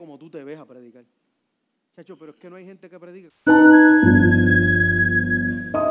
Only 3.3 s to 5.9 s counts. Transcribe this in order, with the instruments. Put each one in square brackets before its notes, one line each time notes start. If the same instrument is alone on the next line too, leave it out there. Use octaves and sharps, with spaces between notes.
[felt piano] D#4 B4 A5 [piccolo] F#6
[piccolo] G#6
[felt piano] G1 F3 D4
D#5 E5 D#6